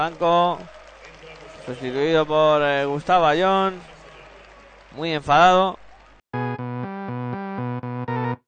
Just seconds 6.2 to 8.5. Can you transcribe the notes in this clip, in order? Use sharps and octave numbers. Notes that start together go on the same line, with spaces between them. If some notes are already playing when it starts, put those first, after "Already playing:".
B2 G#4
B2
G3
B2
G3
B2
B2
B2 A#4
A4
A#4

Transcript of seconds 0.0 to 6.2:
banco. Sustituido por eh, Gustavo Ayón. Muy enfadado.